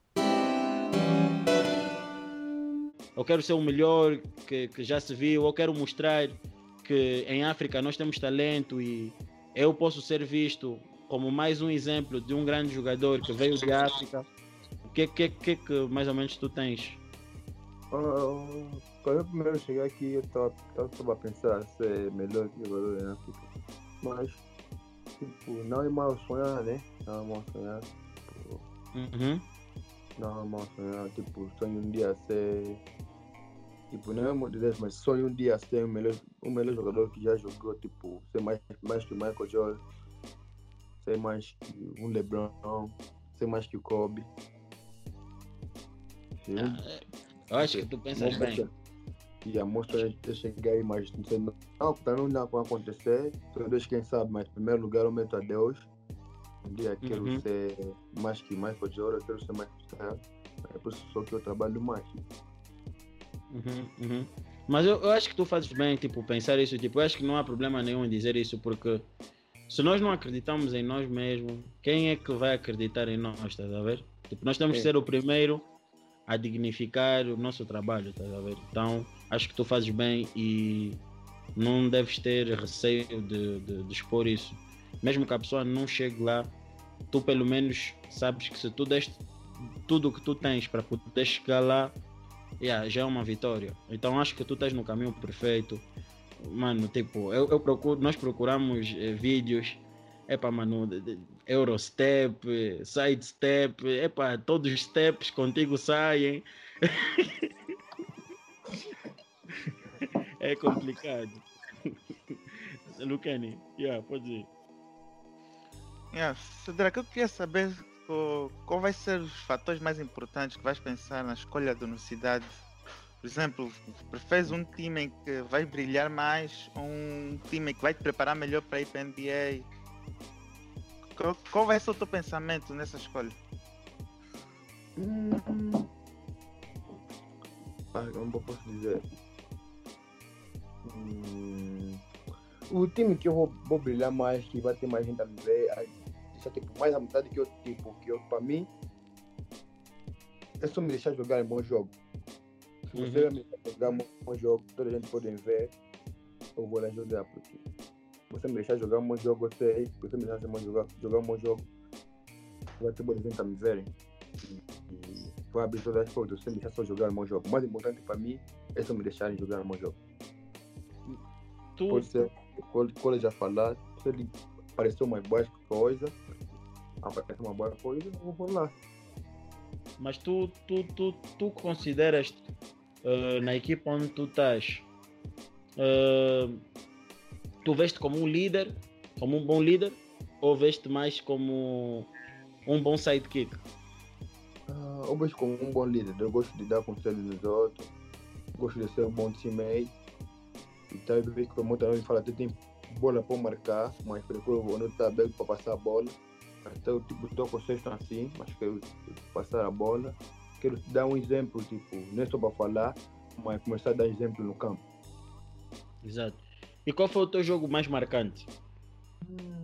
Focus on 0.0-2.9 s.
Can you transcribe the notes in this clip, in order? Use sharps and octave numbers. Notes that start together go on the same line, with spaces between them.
G#3 B3 C4 D4 E4 G4
E3 F3 G3 C#4 F#4
F#3 B3 D4 F#4 B4 E5
D4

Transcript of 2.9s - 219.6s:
eu quero ser o melhor que, que já se viu, eu quero mostrar que em África nós temos talento e eu posso ser visto como mais um exemplo de um grande jogador que veio de África. O que que, que, que mais ou menos tu tens? Quando eu primeiro cheguei aqui, eu estava tava a pensar ser melhor jogador em África. Mas, tipo, não é mal sonhar, né? Não é mal sonhar. Tipo, Uhum. Não é mal sonhar. Tipo, sonho um dia ser. Tipo, não é muito Deus, mas sonho um dia ser o melhor, o melhor jogador que já jogou. Tipo, ser mais, mais que Michael Jordan. Ser mais que um LeBron. Ser mais que o Kobe. Eu- Eu acho que tu pensas bem. E a mostra eu cheguei aí, mas não sei, não, não, não dá para acontecer. Deus quem sabe, mas em primeiro lugar eu meto a Deus. Um dia quero Uhum. ser mais que Michael Jordan, quero ser mais que. É por isso só que eu trabalho mais. Uhum, uhum. Mas eu, eu acho que tu fazes bem, tipo, pensar isso. Tipo, eu acho que não há problema nenhum em dizer isso, porque se nós não acreditamos em nós mesmos, quem é que vai acreditar em nós, estás a ver? Tipo, nós temos que ser o primeiro a dignificar o nosso trabalho, estás a ver? Então, acho que tu fazes bem e não deves ter receio de, de, de expor isso. Mesmo que a pessoa não chegue lá, tu pelo menos sabes que se tu deste tudo o que tu tens para poder chegar lá, yeah, já é uma vitória. Então acho que tu estás no caminho perfeito. Mano, tipo, eu, eu procuro, nós procuramos eh, vídeos. Epa, mano, Eurostep, Sidestep, epa, todos os steps contigo saem. é complicado. Lucani, yeah, pode ir. Yeah, Cedric, eu queria saber qual vai ser os fatores mais importantes que vais pensar na escolha da universidade. Por exemplo, preferes um time que vai brilhar mais ou um time que vai te preparar melhor para ir para a NBA? Qual, qual ser o teu pensamento nessa escolha? Hum. Como posso dizer? Hum, o time que eu vou, vou brilhar mais, que vai ter mais gente a me ver, deixar tipo, mais a metade que eu, tipo, que eu, para mim, é só me deixar jogar em bom jogo. Se você Uhum. me jogar bom jogo, toda a gente pode ver, eu vou lá jogar, porque você me deixar jogar um jogo, eu sei, você me deixar jogar, jogar um jogo, vai ter boa gente a me verem e vai abrir todas as portas. Você me deixar só jogar meu jogo. O mais importante para mim é só me deixarem jogar meu jogo. Tu, Pode ser, quando quando já falar, se ele apareceu uma boa coisa, apareceu uma boa coisa, eu vou lá. Mas tu, tu, tu, tu consideras eh, na equipa onde tu estás, eh, tu veste como um líder, como um bom líder, ou veste mais como um bom sidekick? Ah, eu vejo como um bom líder. Eu gosto de dar conselhos dos outros, gosto de ser um bom teammate. E talvez que muita gente fala, tu tem bola para marcar, mas procuro não estar aberto para passar a bola. Então, eu tipo, estou com sexto assim, mas tipo, passar a bola. Quero te dar um exemplo, tipo, não é só para falar, mas começar a dar exemplo no campo. Exato. E qual foi o teu jogo mais marcante?